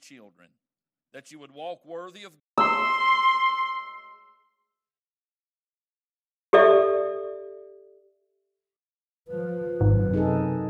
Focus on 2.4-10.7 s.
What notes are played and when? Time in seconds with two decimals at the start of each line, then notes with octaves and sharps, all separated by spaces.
2.58 C6 E6
6.53 G4 A4 D5 E5
9.28 F3 B4
9.81 G#1 F#2 C3
10.14 D#4 G#4 A4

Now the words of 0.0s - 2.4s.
children, that you would walk worthy of